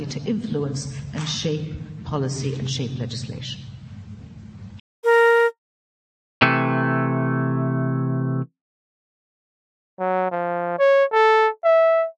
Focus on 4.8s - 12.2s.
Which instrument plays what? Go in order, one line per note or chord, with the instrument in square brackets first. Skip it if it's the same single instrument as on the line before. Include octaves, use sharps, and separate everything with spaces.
[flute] A#4
[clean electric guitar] C3 E3 A3
[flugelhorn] F#3
F3
C#5
A4
E5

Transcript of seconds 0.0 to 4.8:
to influence and shape policy and shape legislation.